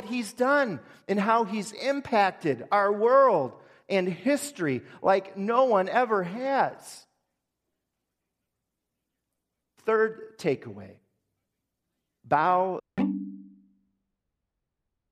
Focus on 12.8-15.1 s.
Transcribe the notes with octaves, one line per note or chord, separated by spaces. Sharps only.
G3 B3 C#4 D4